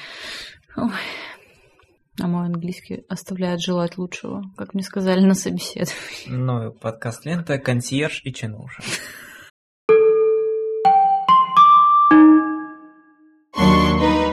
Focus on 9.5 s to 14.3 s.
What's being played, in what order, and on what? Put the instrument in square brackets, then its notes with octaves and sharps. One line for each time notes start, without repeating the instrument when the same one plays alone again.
[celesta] A4
G5
C6
D6
D#4
[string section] D#2 F#3 D4 C6 C#6
G3 D#4 B4